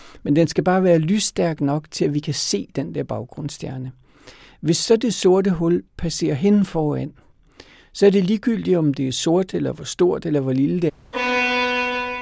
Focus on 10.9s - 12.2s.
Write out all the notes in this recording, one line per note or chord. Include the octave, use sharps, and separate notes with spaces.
B3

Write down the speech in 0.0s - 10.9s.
Men den skal bare være lysstærk nok til, at vi kan se den der baggrundsstjerne. Hvis så det sorte hul passerer hen foran, så er det ligegyldigt, om det er sort, eller hvor stort, eller hvor lille det